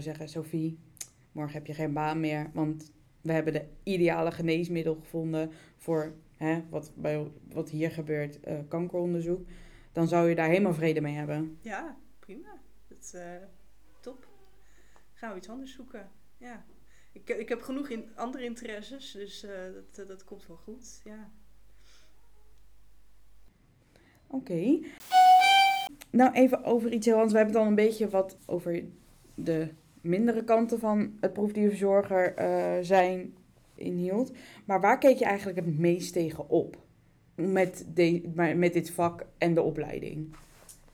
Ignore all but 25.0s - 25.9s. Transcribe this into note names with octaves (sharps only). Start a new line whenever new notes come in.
F#5
G5